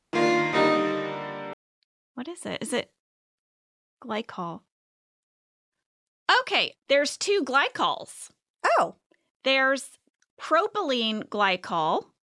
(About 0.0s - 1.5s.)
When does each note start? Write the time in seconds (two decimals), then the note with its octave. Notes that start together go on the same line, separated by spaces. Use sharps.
0.13 D#3 A#3 D4 F4
0.52 D3 G3 A#3 D4 D#4 G4